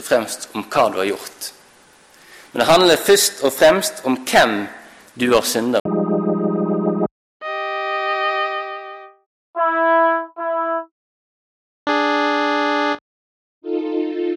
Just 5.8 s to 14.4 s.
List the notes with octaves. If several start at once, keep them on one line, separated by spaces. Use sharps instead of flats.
F3 G3 G#3 D#4
G4 D#5
E4
E4
D4 G#4
D#4 F4 A4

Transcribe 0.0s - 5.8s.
fremst om hva du har gjort. Men det handler først og fremst om hvem du har synda